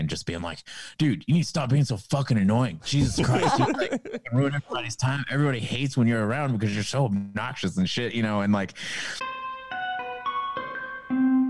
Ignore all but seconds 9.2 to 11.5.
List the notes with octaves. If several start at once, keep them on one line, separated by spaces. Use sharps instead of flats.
C5
F#5
B4
C#6
C5
G6
C4